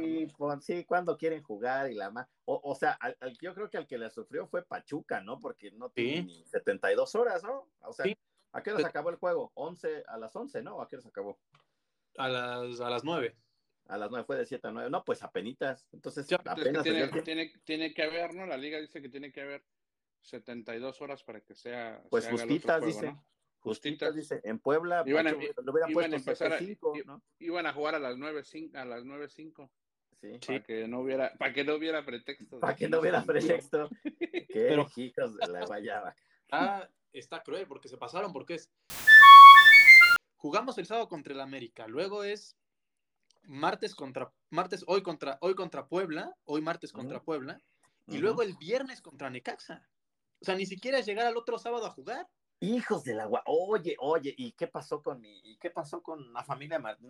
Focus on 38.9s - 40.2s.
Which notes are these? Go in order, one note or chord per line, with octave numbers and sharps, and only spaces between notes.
A6
C#6
A6
C#7
C7
F6